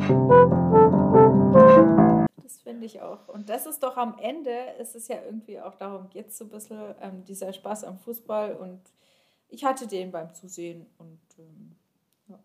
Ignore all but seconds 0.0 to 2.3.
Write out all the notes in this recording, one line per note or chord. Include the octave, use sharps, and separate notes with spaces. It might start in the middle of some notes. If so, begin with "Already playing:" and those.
Already playing: G1
C3
F2 B4
F2
G1 A4
G1
C3 A4
G1
A1 C5
E3
A1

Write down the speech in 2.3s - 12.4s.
Das finde ich auch. Und das ist doch am Ende, ist es ja irgendwie auch darum, jetzt so ein bisschen ähm, dieser Spaß am Fußball. Und ich hatte den beim Zusehen und ähm,